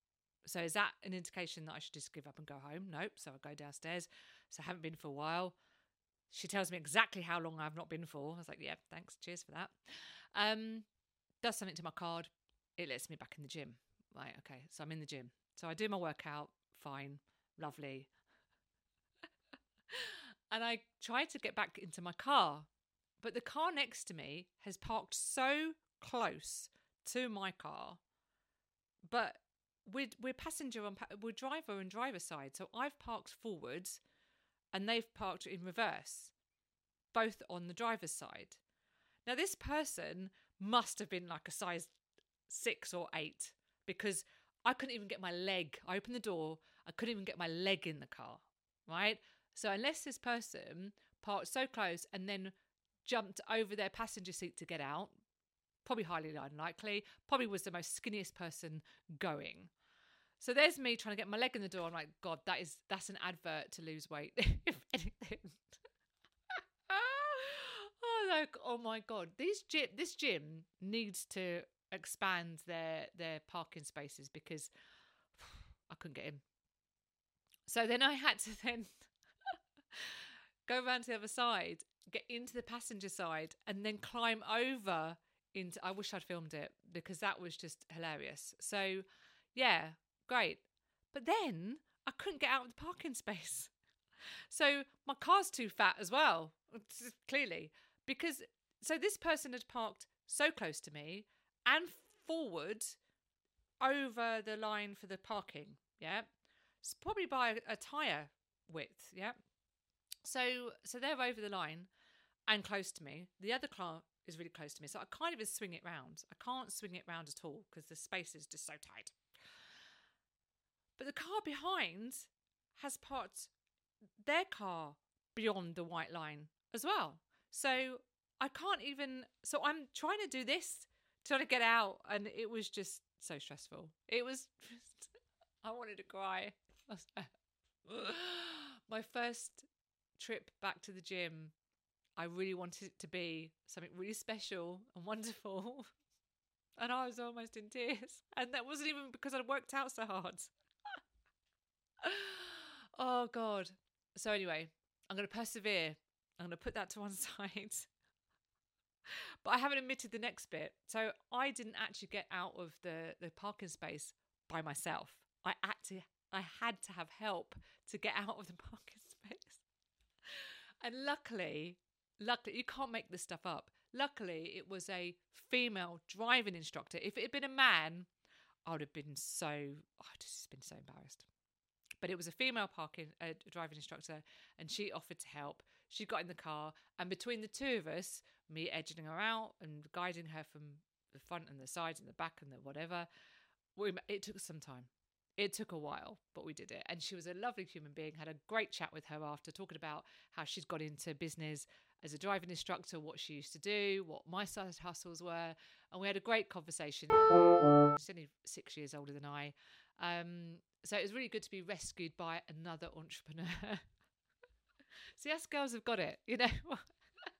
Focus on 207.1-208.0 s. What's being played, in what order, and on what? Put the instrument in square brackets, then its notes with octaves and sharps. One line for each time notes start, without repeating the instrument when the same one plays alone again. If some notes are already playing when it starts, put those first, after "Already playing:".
Already playing: [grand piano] A4
[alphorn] F3
D3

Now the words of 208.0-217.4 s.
She's only six years older than I. Um, so it was really good to be rescued by another entrepreneur. See, us girls have got it, you know.